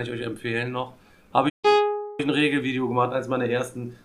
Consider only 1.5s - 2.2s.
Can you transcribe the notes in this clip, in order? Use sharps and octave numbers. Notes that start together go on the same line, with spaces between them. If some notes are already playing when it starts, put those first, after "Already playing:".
G#4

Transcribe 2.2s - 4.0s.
ich ein Regelvideo gemacht, als meine ersten